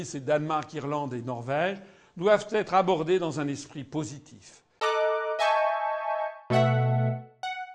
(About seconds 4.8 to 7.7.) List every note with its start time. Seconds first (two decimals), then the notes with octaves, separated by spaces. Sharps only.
4.81 A4 D#5 A#5 D6 F#6
5.39 D#5 E5 G#5 A5 C#6 G6
6.50 B2 A3 A4 E5 F#5
7.43 F#5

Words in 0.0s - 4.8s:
c'est Danemark, Irlande et Norvège, doivent être abordées dans un esprit positif.